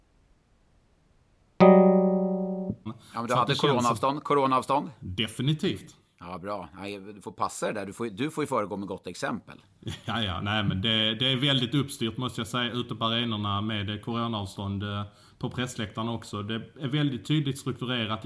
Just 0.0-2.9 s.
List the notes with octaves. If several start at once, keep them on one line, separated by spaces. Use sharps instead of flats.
F#3 G3 D#5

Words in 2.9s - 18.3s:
Ja, men du Så hade det känns- coronaavstånd? coronaavstånd? Definitivt. Ja, bra. Du får passa det där. Du får, du får ju föregå med gott exempel. Ja, ja, nej men det, det är väldigt uppstyrt måste jag säga ute på arenorna med coronaavstånd på pressläktaren också. Det är väldigt tydligt strukturerat.